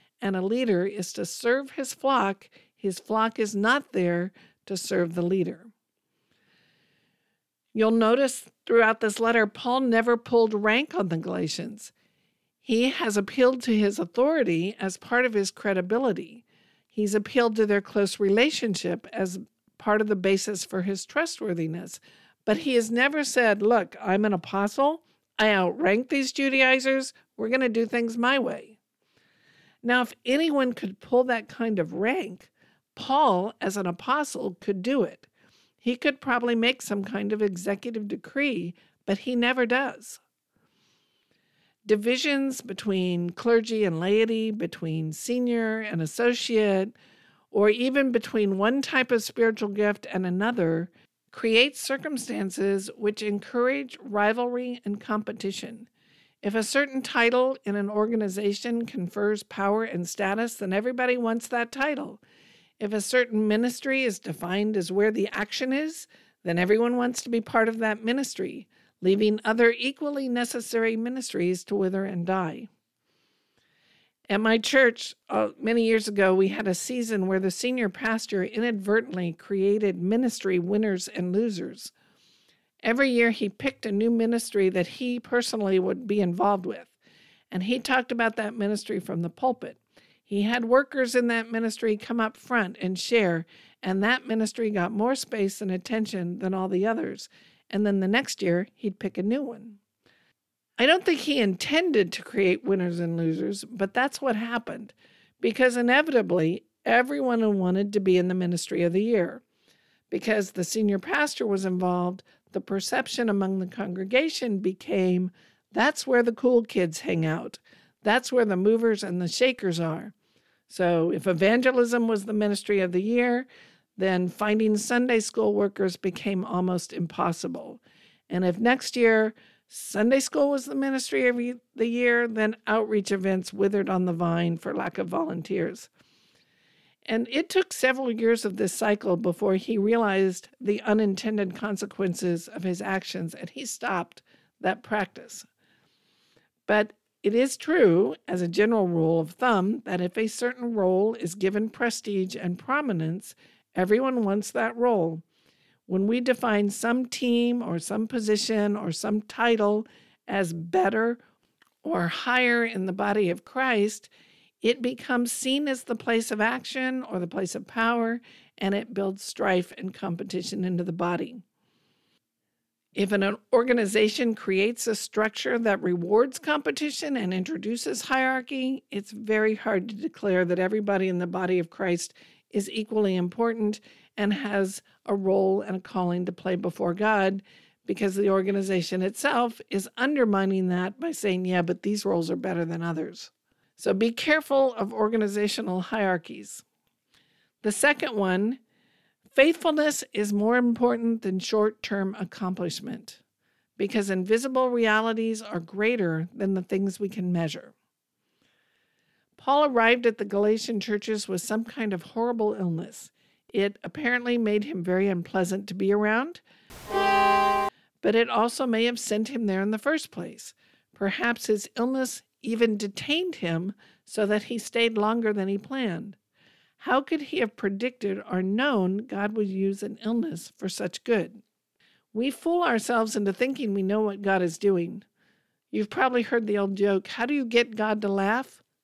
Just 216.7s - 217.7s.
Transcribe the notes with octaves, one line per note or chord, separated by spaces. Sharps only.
G#3 G4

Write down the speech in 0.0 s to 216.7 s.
And a leader is to serve his flock. His flock is not there to serve the leader. You'll notice throughout this letter, Paul never pulled rank on the Galatians. He has appealed to his authority as part of his credibility. He's appealed to their close relationship as part of the basis for his trustworthiness. But he has never said, Look, I'm an apostle. I outrank these Judaizers. We're going to do things my way. Now, if anyone could pull that kind of rank, Paul, as an apostle, could do it. He could probably make some kind of executive decree, but he never does. Divisions between clergy and laity, between senior and associate, or even between one type of spiritual gift and another create circumstances which encourage rivalry and competition. If a certain title in an organization confers power and status, then everybody wants that title. If a certain ministry is defined as where the action is, then everyone wants to be part of that ministry, leaving other equally necessary ministries to wither and die. At my church, uh, many years ago, we had a season where the senior pastor inadvertently created ministry winners and losers. Every year, he picked a new ministry that he personally would be involved with, and he talked about that ministry from the pulpit. He had workers in that ministry come up front and share, and that ministry got more space and attention than all the others. And then the next year, he'd pick a new one. I don't think he intended to create winners and losers, but that's what happened because inevitably everyone wanted to be in the ministry of the year. Because the senior pastor was involved, the perception among the congregation became that's where the cool kids hang out. That's where the movers and the shakers are. So if evangelism was the ministry of the year, then finding Sunday school workers became almost impossible. And if next year Sunday school was the ministry of the year, then outreach events withered on the vine for lack of volunteers. And it took several years of this cycle before he realized the unintended consequences of his actions and he stopped that practice. But it is true, as a general rule of thumb, that if a certain role is given prestige and prominence, everyone wants that role. When we define some team or some position or some title as better or higher in the body of Christ, it becomes seen as the place of action or the place of power, and it builds strife and competition into the body. If an organization creates a structure that rewards competition and introduces hierarchy, it's very hard to declare that everybody in the body of Christ is equally important and has a role and a calling to play before God because the organization itself is undermining that by saying, yeah, but these roles are better than others. So be careful of organizational hierarchies. The second one Faithfulness is more important than short term accomplishment because invisible realities are greater than the things we can measure. Paul arrived at the Galatian churches with some kind of horrible illness. It apparently made him very unpleasant to be around,